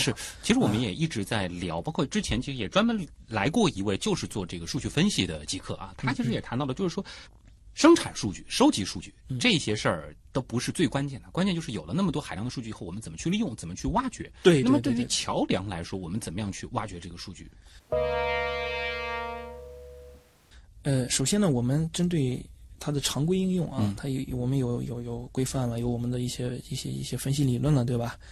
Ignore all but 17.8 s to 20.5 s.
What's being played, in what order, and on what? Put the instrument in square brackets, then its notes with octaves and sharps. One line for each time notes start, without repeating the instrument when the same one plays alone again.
[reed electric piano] C#2 D#5 [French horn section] A#3 [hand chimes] B4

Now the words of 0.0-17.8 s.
是，其实我们也一直在聊，包括之前其实也专门来过一位，就是做这个数据分析的极客啊，他其实也谈到了，就是说。生产数据、收集数据这些事儿都不是最关键的，关键就是有了那么多海量的数据以后，我们怎么去利用，怎么去挖掘。对那么对于对对对桥梁来说，我们怎么样去挖掘这个数据？